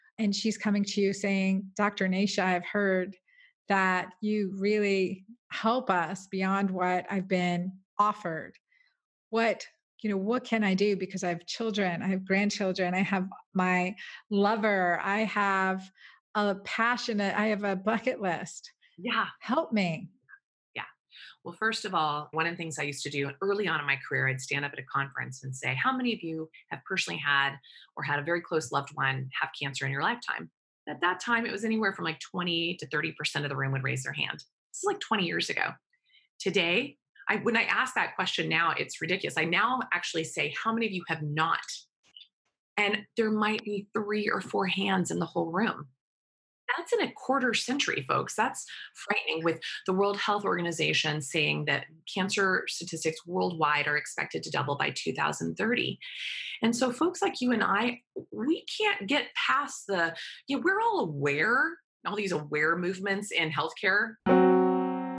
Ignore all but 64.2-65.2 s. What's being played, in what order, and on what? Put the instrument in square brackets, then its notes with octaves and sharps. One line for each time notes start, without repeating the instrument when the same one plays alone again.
[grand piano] F#3 C4 F#4